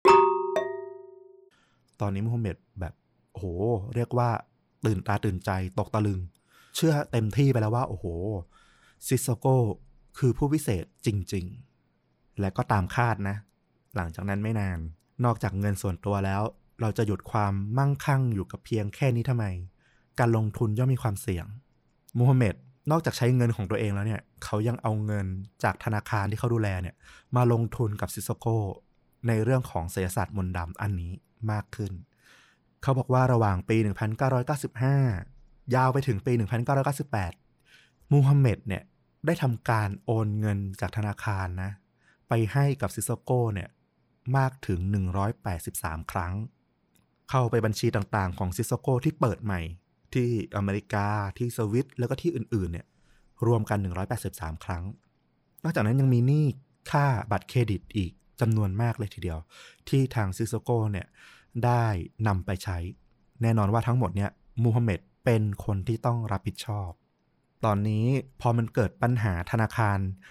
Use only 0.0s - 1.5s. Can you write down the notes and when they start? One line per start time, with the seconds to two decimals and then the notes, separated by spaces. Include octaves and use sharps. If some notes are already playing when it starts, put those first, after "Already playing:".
0.05 F#4 G4 A#5 D#6
0.56 E5